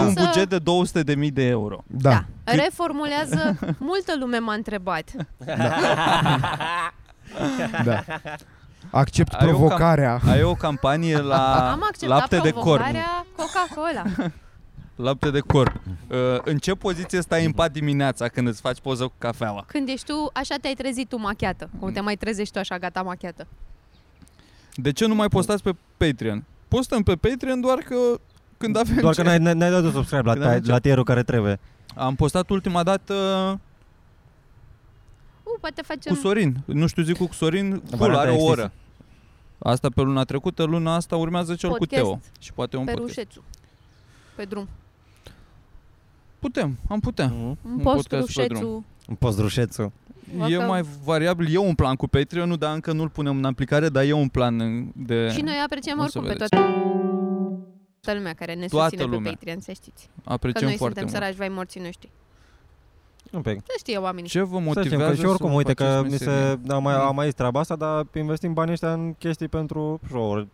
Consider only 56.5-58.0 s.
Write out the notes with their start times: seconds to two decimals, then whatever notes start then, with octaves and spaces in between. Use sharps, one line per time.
56.53 F#3 G3 G4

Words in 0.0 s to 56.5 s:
un Să- buget de 200.000 de euro. Da. da. Reformulează, multă lume m-a întrebat. da. Accept Ai o cam- provocarea. Ai o campanie la Am acceptat lapte de corn. provocarea Coca-Cola. Lapte de corn. Uh, în ce poziție stai în pat dimineața când îți faci poză cu cafeaua? Când ești tu, așa te-ai trezit tu machiată. Cum te mai trezești tu așa, gata machiată. De ce nu mai postați pe Patreon? Postăm pe Patreon doar că când avem Doar ce... că n-ai, n-ai n-ai dat de subscribe la, Când avem la tierul care trebuie. Am postat ultima dată Uh, poate facem cu Sorin. Nu știu zic cu Sorin, cool, Varianta are o extinsă. oră. Asta pe luna trecută, luna asta urmează cel Podcast. cu Teo. Și poate un pe podcast. rușețu. Pe drum. Putem, am putea. Mm. Un Un post podcast pe rușețu. Un post rușețul. E Dacă- mai variabil. E un plan cu Patreon, dar încă nu-l punem în aplicare, dar e un plan în- de... Și noi apreciem O să oricum pe vedeți.